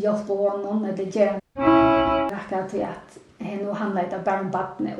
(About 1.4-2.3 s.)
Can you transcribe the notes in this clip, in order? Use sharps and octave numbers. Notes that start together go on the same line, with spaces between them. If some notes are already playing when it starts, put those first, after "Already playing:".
C#4 E4